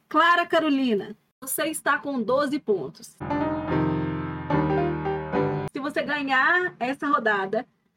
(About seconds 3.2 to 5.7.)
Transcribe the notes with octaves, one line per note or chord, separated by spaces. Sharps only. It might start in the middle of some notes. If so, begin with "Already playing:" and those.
Already playing: F1 F2 D3 G3
D4
D#4
F2 C3 D#3
D#2 D#3 G3 D4
G4
F4
G4
G#1 G2 D3 G3 B4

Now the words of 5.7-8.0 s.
Se você ganhar essa rodada,